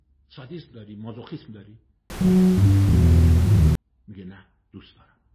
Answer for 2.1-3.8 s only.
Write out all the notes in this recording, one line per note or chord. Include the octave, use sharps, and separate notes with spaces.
F#3
G2 D4
E2 G2 B2 F3
G#2 F3
D#2 B2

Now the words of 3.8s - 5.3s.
میگه نه دوست دارم.